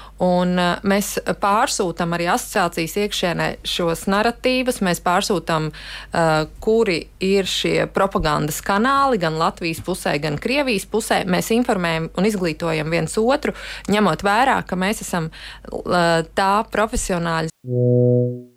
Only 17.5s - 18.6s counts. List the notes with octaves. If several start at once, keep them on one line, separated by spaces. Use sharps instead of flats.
B2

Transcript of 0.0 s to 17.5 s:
Un uh, mēs pārsūtām arī asociācijas iekšienē šos narratīvus. Mēs pārsūtām, uh, kuri ir šie propagandas kanāli gan Latvijas pusē, gan Krievijas pusē. Mēs informējam un izglītojam viens otru, ņemot vērā, ka mēs esam uh, tā profesionāļa